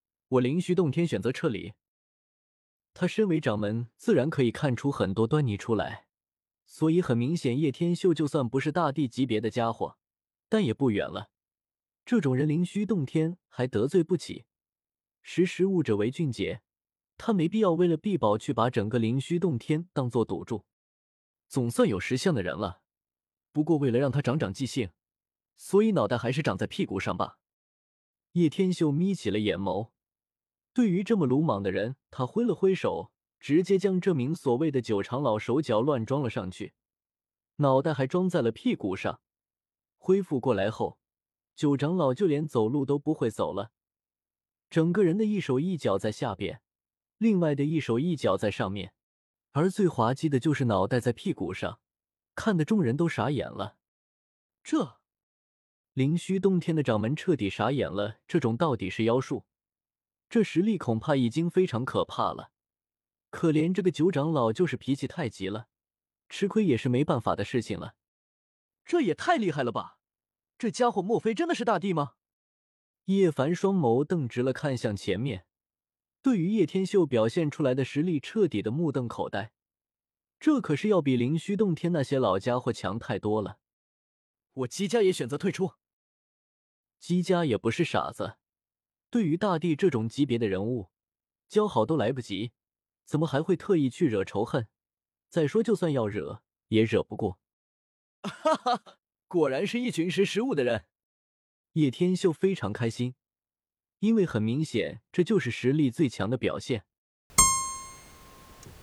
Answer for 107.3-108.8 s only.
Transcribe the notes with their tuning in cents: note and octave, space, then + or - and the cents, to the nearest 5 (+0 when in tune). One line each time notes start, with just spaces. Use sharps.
C6 +30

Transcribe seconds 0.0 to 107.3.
我灵虚洞天选择撤离。”他身为掌门，自然可以看出很多端倪出来，所以很明显，叶天秀就算不是大帝级别的家伙，但也不远了。这种人灵虚洞天还得罪不起，识时务者为俊杰，他没必要为了必宝去把整个灵虚洞天当做赌注。总算有识相的人了，不过为了让他长长记性，所以脑袋还是长在屁股上吧。叶天秀眯起了眼眸。对于这么鲁莽的人，他挥了挥手，直接将这名所谓的九长老手脚乱装了上去，脑袋还装在了屁股上。恢复过来后，九长老就连走路都不会走了，整个人的一手一脚在下边，另外的一手一脚在上面，而最滑稽的就是脑袋在屁股上，看得众人都傻眼了。这灵虚洞天的掌门彻底傻眼了，这种到底是妖术？这实力恐怕已经非常可怕了，可怜这个九长老就是脾气太急了，吃亏也是没办法的事情了。这也太厉害了吧！这家伙莫非真的是大帝吗？叶凡双眸瞪直了，看向前面，对于叶天秀表现出来的实力彻底的目瞪口呆。这可是要比灵虚洞天那些老家伙强太多了。我姬家也选择退出。姬家也不是傻子。对于大帝这种级别的人物，交好都来不及，怎么还会特意去惹仇恨？再说，就算要惹，也惹不过。哈哈，果然是一群识时务的人。叶天秀非常开心，因为很明显，这就是实力最强的表现。